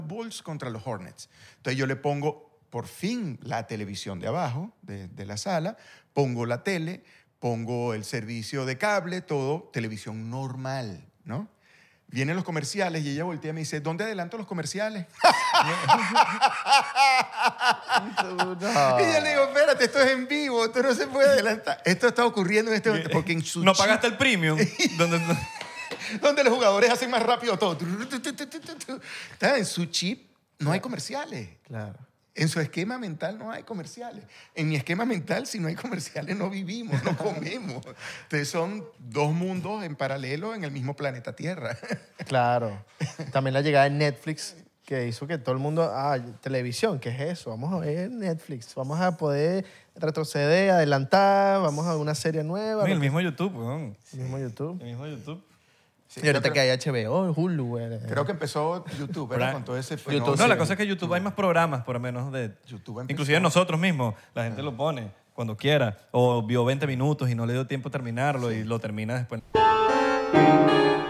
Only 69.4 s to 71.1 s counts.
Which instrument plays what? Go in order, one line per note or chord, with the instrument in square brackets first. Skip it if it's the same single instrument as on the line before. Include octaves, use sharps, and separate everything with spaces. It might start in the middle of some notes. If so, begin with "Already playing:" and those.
[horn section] A3 G#4 A5 [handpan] A4
[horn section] C4 C#4
[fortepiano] D3 D#3 F3 [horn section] D#4 G4
[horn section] A2 G#4 D5